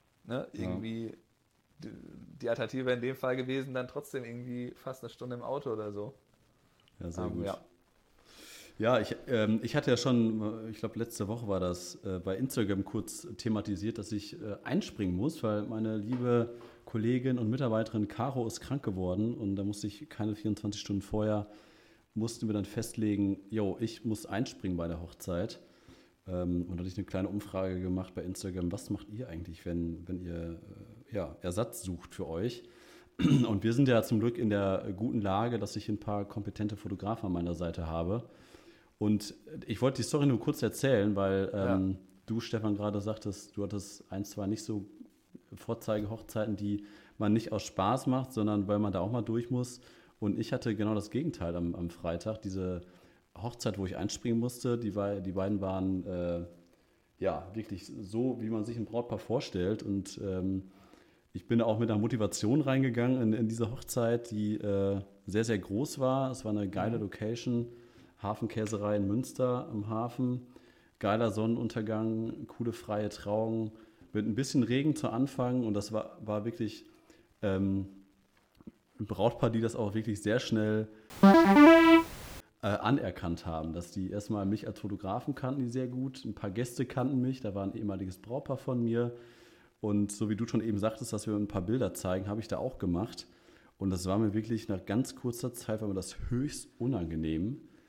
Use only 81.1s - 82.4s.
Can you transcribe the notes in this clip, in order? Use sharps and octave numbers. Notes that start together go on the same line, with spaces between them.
G3
E4
G3
D4
E4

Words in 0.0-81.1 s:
ne, irgendwie. Die, Alternative in dem Fall gewesen, dann trotzdem irgendwie fast eine Stunde im Auto oder so. Ja, sehr um, ähm, gut. Ja. Ja, ich, ähm, ich hatte ja schon, ich glaube letzte Woche war das, äh, bei Instagram kurz thematisiert, dass ich äh, einspringen muss, weil meine liebe Kollegin und Mitarbeiterin Caro ist krank geworden und da musste ich keine 24 Stunden vorher, mussten wir dann festlegen, yo, ich muss einspringen bei der Hochzeit. Ähm, und da hatte ich eine kleine Umfrage gemacht bei Instagram, was macht ihr eigentlich, wenn, wenn ihr äh, ja, Ersatz sucht für euch? Und wir sind ja zum Glück in der guten Lage, dass ich ein paar kompetente Fotografen an meiner Seite habe. Und ich wollte die Story nur kurz erzählen, weil ähm, ja. du, Stefan, gerade sagtest, du hattest ein, zwei nicht so Vorzeigehochzeiten, die man nicht aus Spaß macht, sondern weil man da auch mal durch muss. Und ich hatte genau das Gegenteil am, am Freitag. Diese Hochzeit, wo ich einspringen musste, die, war, die beiden waren äh, ja wirklich so, wie man sich ein Brautpaar vorstellt. Und ähm, ich bin auch mit einer Motivation reingegangen in, in diese Hochzeit, die äh, sehr, sehr groß war. Es war eine geile mhm. Location, Hafenkäserei in Münster am Hafen. Geiler Sonnenuntergang, coole freie Trauung mit ein bisschen Regen zu Anfang und das war, war wirklich ähm, ein Brautpaar, die das auch wirklich sehr schnell